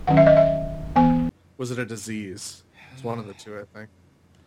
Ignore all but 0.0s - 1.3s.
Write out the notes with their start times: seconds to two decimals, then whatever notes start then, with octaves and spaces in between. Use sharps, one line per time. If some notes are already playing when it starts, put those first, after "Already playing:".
0.07 D#3 F#3 C#4 F#5
0.17 E5
0.27 D#5
0.37 E5
0.96 E3 B3 G#5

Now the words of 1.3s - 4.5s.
was it a disease? It's one of the two, I think.